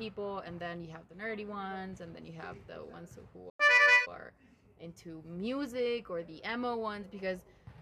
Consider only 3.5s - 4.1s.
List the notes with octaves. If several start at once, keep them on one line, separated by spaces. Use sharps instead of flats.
D5
B4
D5
B4